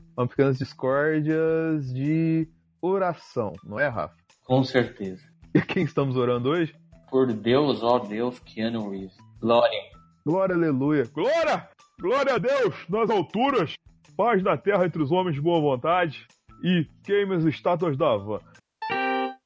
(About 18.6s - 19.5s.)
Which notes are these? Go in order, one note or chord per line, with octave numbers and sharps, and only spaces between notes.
A5
C4 G4 A#4 G5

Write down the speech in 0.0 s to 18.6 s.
é um Pequenas Discórdias de oração, não é, Rafa? Com certeza. E quem estamos orando hoje? Por Deus, ó Deus, Keanu Reeves. Glória. Glória, aleluia. Glória! Glória a Deus nas alturas, paz na terra entre os homens de boa vontade e queime as estátuas da Van.